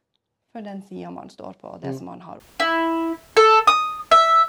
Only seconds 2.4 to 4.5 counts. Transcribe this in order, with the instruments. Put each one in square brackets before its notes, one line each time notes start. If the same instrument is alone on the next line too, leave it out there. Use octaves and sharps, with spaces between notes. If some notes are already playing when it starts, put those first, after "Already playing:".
[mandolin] E4
A4
D#6
E5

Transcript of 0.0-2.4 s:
For den sida man står på, og det som man har